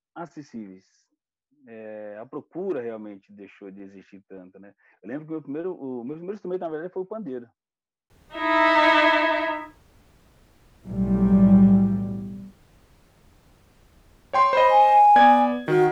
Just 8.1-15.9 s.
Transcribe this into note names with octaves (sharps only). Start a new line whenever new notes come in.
D#4 E4 E5
B1 A2 E3 F#3 G3
C#5 G5 C6
C5 D#5 B5
G#5
B3 D5 G#6
D#3 F#4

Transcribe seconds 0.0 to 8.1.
acessíveis. É, a procura realmente deixou de existir tanto, né? Eu lembro que o meu primeiro, o meu primeiro instrumento na verdade foi o pandeiro.